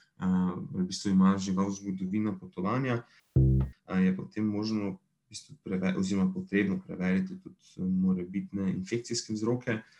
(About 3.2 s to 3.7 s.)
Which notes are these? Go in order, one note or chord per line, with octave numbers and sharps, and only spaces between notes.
C2